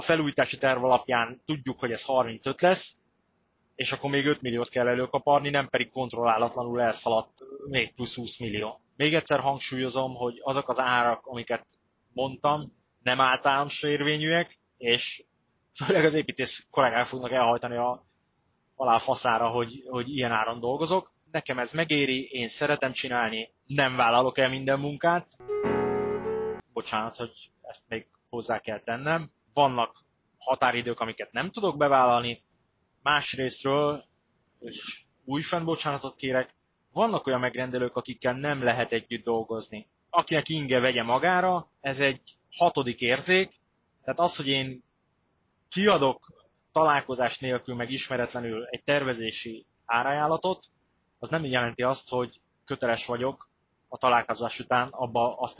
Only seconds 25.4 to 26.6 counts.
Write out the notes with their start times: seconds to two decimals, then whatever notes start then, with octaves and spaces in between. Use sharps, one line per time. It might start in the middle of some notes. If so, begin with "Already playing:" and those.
Already playing: B2
25.48 G#4
25.63 E2 B2 F#3 A3 C#4
26.24 A4